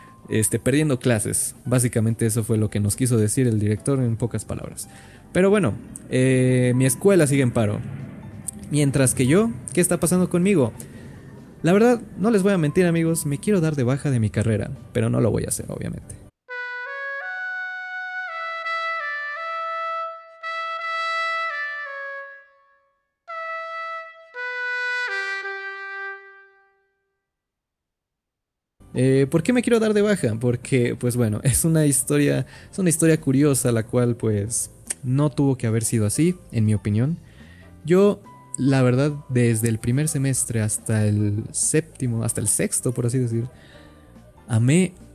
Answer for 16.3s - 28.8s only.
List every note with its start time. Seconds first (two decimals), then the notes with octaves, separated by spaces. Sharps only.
16.50 B4
16.86 C#5
17.21 F#5
18.29 E5
18.64 E5
19.00 D5
19.36 E5
20.43 E5
20.79 E5
21.50 D5
21.86 C#5
23.29 E5
24.36 B4
25.08 G4
25.43 G4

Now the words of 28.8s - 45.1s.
Eh, ¿Por qué me quiero dar de baja? Porque, pues bueno, es una historia, es una historia curiosa la cual, pues, no tuvo que haber sido así, en mi opinión. Yo, la verdad, desde el primer semestre hasta el séptimo, hasta el sexto, por así decir, amé